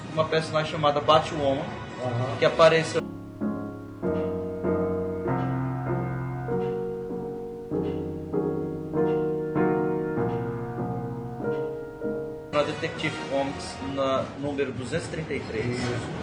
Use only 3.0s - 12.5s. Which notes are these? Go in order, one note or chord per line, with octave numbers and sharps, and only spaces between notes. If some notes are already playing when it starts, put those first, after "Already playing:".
Already playing: G#2 F3 G#3 C#4
G#2 F3 G#3 C#4
F#2 F3 A#3 D#4
F#2 F3 A#3 D#4
C2 C3 F3
C2 C3 F3
C#3 F#3 A#3
C#3 F#3 A#3
F2 D#3 F#3 C#4 G#4
F2 D#3 F#3 C#4 G#4
D#3 F#3 A#3 F4
D#3 F#3 A#3 F4
C2 A#2 F3
C2 A#2 F3
C#3 G#3 D#4 A#4
C#3 G#3 D#4 A#4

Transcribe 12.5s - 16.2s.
na Detective Comics na número 233.